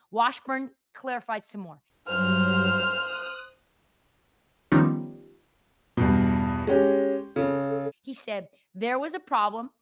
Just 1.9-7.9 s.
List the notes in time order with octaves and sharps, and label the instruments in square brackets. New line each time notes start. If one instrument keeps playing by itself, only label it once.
[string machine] G2 F#3 [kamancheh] C5 F6
[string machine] D#6 F#6
[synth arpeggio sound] D#3 F3 G3 B3 C#4 D#4
[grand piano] E2 G2 B2
G#3 C#4 G4
[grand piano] C#3 [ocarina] A4